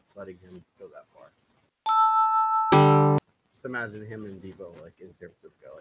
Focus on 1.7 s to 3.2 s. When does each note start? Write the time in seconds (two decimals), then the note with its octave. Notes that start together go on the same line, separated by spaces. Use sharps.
1.86 A5 E6
2.72 D3 G3